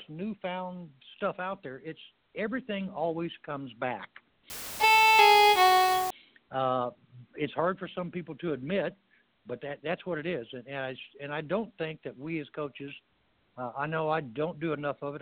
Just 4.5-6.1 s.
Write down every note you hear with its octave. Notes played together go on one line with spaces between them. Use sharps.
A4
G#4
F#4